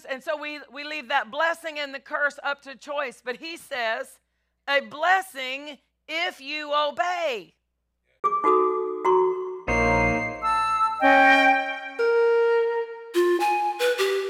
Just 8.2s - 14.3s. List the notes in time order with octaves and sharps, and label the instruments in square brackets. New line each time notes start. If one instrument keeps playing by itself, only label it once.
[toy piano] G#4 D6
D#4 F#4 A4 D6 D#6
F#4 A#5 C6 C#6
[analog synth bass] A#1 [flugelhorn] A#3 [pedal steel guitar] D#4 C5 C#5 [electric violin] C7
[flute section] A5 E6
C#4 D#5 G5
[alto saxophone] A#4
[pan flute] F4
G#5
B4
G4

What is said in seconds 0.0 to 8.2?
And so we, we leave that blessing and the curse up to choice. But he says, a blessing if you obey.